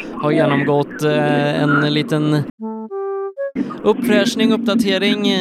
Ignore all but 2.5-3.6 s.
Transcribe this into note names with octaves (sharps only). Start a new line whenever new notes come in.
A3
G4
C#5